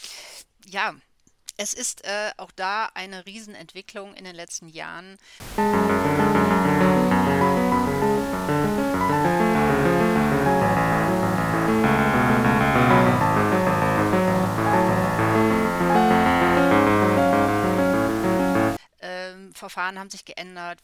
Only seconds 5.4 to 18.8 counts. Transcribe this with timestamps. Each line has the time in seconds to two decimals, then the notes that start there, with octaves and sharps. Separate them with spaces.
5.58 G#3 A5
5.73 F#2
5.89 F#2
6.05 D3
6.19 G#3 A5
6.35 F#2
6.50 F#2
6.65 D3
6.81 F#3
6.96 B3
7.11 F#2
7.27 C#3
7.41 F#3 B5
7.57 B3
7.72 F#2 B5
7.87 C#3
8.02 G#3 A5
8.18 C#4
8.33 F#2
8.49 D3
8.64 G#3
8.78 C#4
8.94 F#2
9.01 B5
9.09 D3 A5
9.24 F3 G#5
9.40 A3
9.55 D2
9.69 C#3
9.85 F3
10.00 A3
10.15 D2
10.31 C#3
10.46 F#3 G#5
10.61 A1
10.76 A1
10.92 A2
11.08 F#3
11.23 A1
11.38 A1
11.53 A2
11.68 A3
11.84 C#2
11.98 C#2
12.14 B2
12.30 A3
12.44 C#2
12.60 C#2
12.75 B2
12.90 F#3 B5
13.06 G#1
13.20 G#1 A5
13.36 G#2
13.52 F#3
13.66 G#1
13.81 G#1
13.98 G#2
14.13 F#3
14.27 A1
14.43 A1
14.58 A2
14.66 G#5
14.73 F#3 A5
14.88 A1
15.03 A1
15.19 A2
15.35 A3
15.50 F2
15.65 F2
15.80 F3
15.90 G#5
15.95 A3 F#5
16.10 F2
16.26 F2
16.41 F3
16.57 C#4
16.71 G#2
16.86 G#2
17.02 F#3
17.17 C#4 F5
17.33 G#2
17.48 G#2
17.63 F#3
17.78 C#4
17.93 A2
18.08 A2
18.24 F#3
18.39 C#4
18.55 A2